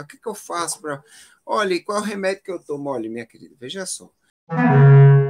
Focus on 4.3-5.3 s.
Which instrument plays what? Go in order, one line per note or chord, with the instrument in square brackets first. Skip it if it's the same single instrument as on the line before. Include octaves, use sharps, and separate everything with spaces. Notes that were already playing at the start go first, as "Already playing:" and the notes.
[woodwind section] E3
B3
A#3
C#3